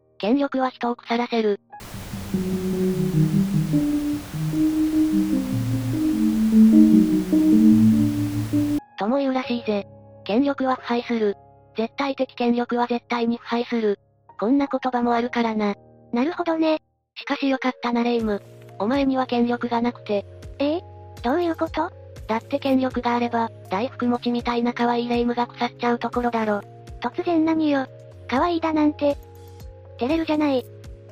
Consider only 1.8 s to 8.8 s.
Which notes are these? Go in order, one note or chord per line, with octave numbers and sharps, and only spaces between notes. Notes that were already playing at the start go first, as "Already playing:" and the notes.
G2
G2
F#3
F#3
F#3
D#3
D#3
G3
D#3
D4
D4
G2
D#3
D#4
D#4
D#4
G3
C4
A#2
C4
D#4
A3
A3
A3
D#4
F#3
F#3
D#4
A3
A2
D4
A2
A2
D4